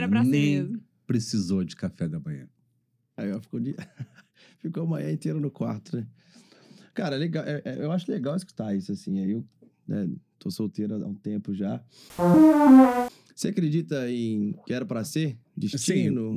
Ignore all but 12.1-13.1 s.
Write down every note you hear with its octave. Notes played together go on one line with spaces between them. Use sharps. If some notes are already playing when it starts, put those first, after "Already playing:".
F3
D#4
D4
C4
B3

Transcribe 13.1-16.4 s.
Você acredita em que era pra ser? Destino?